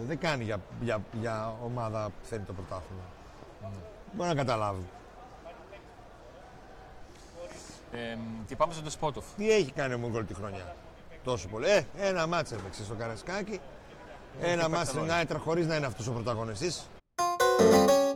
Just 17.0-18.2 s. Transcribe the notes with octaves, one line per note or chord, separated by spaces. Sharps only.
F4
F#4 B4 C5
F#2 F3 A3
F2 G3 F4 G4 B5
C#4 G4 C#5